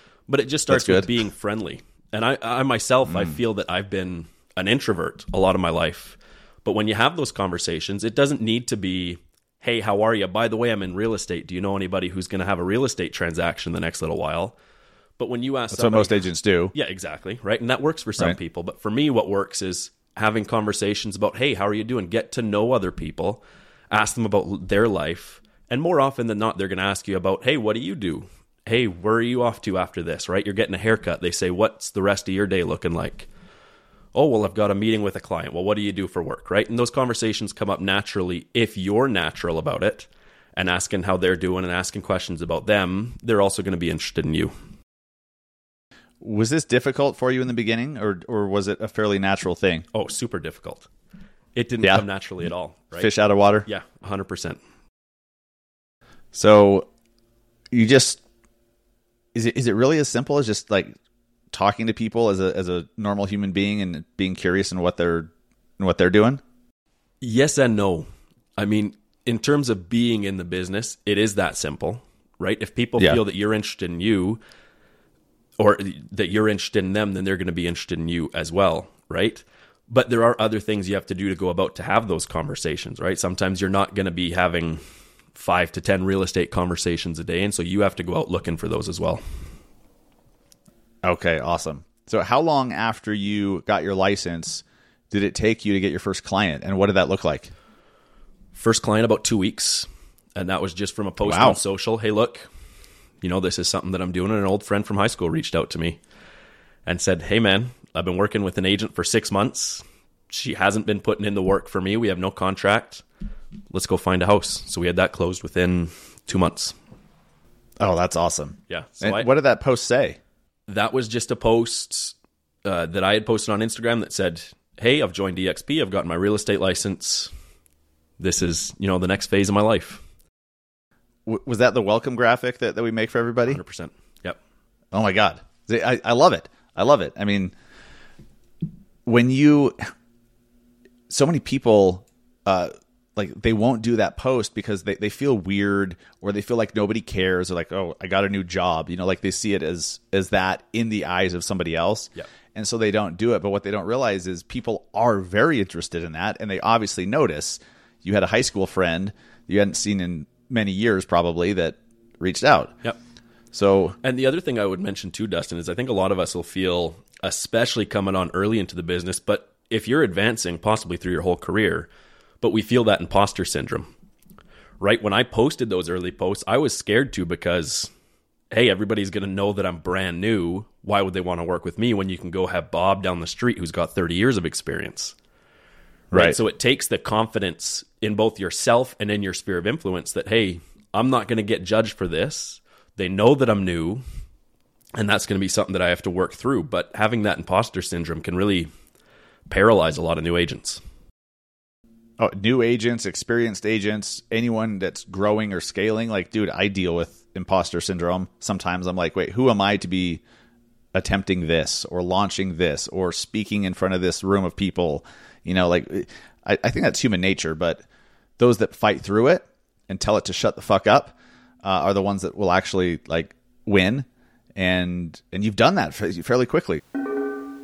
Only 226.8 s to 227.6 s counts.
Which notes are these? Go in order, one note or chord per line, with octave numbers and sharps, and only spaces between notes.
C#4
G#4
C#4